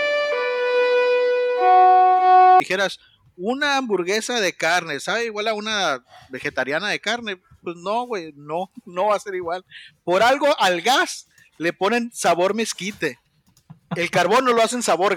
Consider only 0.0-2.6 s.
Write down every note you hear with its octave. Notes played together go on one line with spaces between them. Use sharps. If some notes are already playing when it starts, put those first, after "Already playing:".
Already playing: D5
B4
F#4
F#4